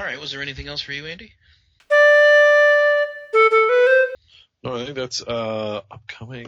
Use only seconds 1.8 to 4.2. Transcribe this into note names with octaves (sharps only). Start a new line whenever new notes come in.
D5
A4
A4
B4
C5